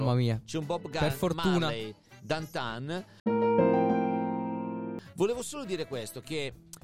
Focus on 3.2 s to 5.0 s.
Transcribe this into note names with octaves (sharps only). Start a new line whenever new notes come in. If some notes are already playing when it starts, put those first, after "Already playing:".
A2 A#4
A#4
F3 C4 E4 C5
G5
A2 G5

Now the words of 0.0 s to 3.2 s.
Mamma mia. C'è un Bob Ga- Per fortuna. Marley Dantan.